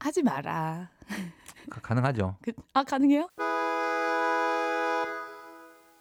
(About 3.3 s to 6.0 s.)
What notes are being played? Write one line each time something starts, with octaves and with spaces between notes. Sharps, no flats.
E4 G#4 B4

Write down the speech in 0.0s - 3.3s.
하지 마라 가- 가능하죠. 그, 아 가능해요?